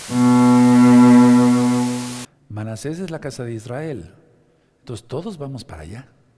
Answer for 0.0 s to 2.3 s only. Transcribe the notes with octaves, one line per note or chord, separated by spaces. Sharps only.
B2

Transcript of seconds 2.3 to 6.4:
Manasés es la casa de Israel. Entonces todos vamos para allá.